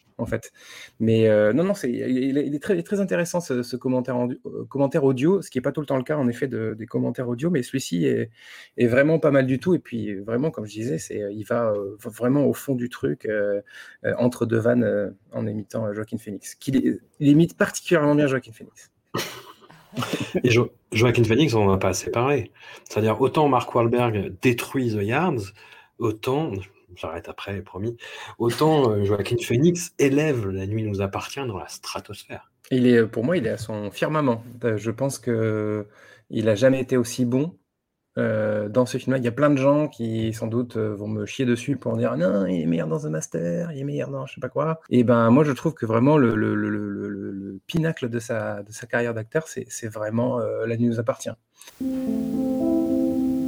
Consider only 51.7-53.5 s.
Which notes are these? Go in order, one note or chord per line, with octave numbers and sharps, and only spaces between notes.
C4
A3
C4
E4
C4
C4